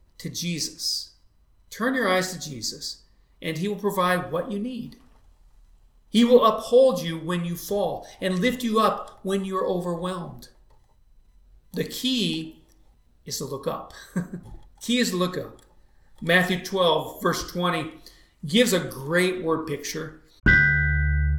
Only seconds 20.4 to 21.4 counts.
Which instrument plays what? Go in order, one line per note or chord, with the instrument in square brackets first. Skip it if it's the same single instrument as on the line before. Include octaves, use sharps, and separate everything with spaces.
[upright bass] D2 [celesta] F#6 G6 B6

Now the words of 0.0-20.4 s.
to Jesus. Turn your eyes to Jesus, and He will provide what you need. He will uphold you when you fall and lift you up when you're overwhelmed. The key is to look up. key is to look up. Matthew 12, verse 20 gives a great word picture